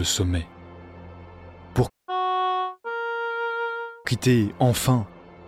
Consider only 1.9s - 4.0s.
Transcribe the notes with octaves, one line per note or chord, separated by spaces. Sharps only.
F#4
A#4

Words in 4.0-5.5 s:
quitter enfin